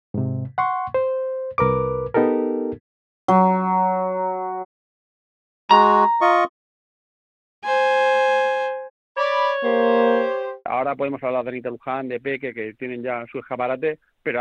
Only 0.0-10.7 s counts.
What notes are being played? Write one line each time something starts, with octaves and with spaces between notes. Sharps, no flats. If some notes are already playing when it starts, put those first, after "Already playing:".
G#2 C3
F#5 C6 C#6
C5
C2 A#4 B4 D6
B3 D#4 G4 A4 A#4
F#3
G#3 F#4 A#5
F4 D#5 C#6
C5 G#5
C#5 D5 B5
A#3 G4 C5